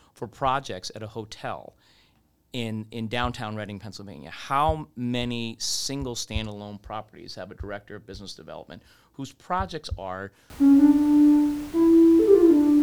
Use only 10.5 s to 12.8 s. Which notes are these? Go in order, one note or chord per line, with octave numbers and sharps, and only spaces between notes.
C#4
D4
E4
A4
G4
F4
E4
D4